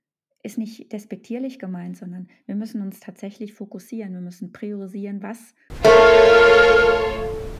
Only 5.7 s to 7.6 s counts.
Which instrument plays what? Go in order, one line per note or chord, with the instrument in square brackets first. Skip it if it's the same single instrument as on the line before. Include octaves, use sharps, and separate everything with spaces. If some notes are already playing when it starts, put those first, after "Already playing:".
[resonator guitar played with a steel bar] A3 [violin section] F4 A4 C#5 [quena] A#4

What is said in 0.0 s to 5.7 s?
Ist nicht despektierlich gemeint, sondern wir müssen uns tatsächlich fokussieren. Wir müssen priorisieren, was